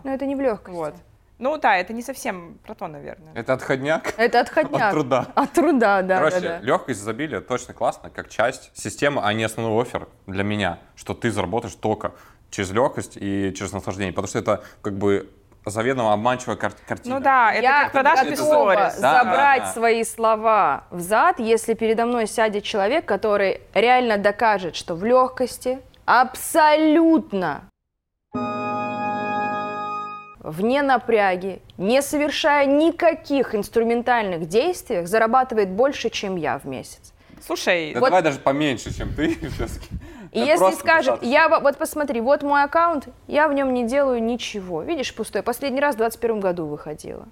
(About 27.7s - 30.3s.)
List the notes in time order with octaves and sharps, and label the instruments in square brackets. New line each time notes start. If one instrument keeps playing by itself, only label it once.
[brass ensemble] G#1 G#4 G#5 [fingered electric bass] A#2 B3 [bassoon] G#3 [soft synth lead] D#6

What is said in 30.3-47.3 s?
вне напряги, не совершая никаких инструментальных действий, зарабатывает больше, чем я в месяц. Слушай, Да Вот- давай даже поменьше, чем ты. всё-таки. И Это если скажет, достаточно. я во- вот посмотри, вот мой аккаунт, я в нем не делаю ничего. Видишь, пустой. Последний раз в 21 году выходила.